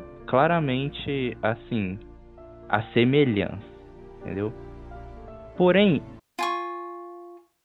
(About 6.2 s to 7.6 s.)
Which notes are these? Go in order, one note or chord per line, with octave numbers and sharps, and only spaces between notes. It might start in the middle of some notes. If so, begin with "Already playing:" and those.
F4 G#5 C#6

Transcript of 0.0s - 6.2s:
claramente, assim, a semelhança, entendeu? Porém,